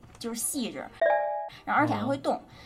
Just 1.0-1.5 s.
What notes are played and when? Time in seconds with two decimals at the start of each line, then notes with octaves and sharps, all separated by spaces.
1.02 E5
1.06 D5
1.10 G#5